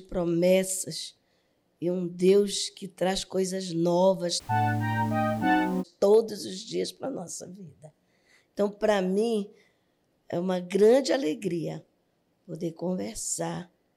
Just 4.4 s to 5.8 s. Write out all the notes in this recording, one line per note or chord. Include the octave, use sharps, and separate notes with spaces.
A2 A3 D4 F#5 A5
G5 A#5
D#5 G5
F#3 C4 D#4 F#5 A5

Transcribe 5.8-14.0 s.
todos os dias para a nossa vida. Então, para mim, é uma grande alegria poder conversar